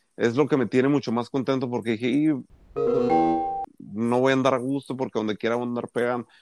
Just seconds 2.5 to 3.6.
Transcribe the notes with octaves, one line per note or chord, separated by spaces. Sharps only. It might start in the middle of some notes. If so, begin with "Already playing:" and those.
C#3 A#4
B2 B4
C#3
B2
E2 G5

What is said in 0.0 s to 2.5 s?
es lo que me tiene mucho más contento porque dije,